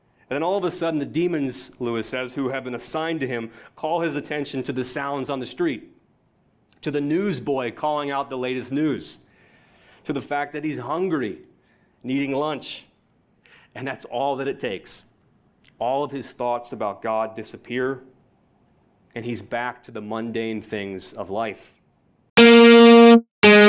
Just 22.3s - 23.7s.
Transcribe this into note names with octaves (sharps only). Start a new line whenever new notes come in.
A#3
G#3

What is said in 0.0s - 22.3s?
And then all of a sudden, the demons, Lewis says, who have been assigned to him, call his attention to the sounds on the street, to the newsboy calling out the latest news, to the fact that he's hungry, needing lunch. And that's all that it takes. All of his thoughts about God disappear, and he's back to the mundane things of life.